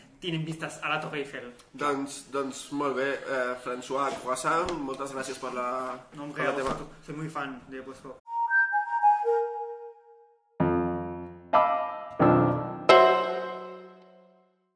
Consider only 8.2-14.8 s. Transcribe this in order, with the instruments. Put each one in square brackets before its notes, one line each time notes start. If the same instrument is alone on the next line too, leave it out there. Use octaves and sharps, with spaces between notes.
[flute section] A#5
G6
G#5
A#5
G#5
A#4
[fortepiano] F2
D#5 F5 A5 B5 D6 E6
B1 F2 D#3 F3 D4 E6
[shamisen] F#3 C5 E5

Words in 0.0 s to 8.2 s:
tienen vistas a la Torre Eiffel. Doncs, doncs molt bé, eh, François Croissant, moltes gràcies per la, No, per la teva... Soy muy fan de vuestro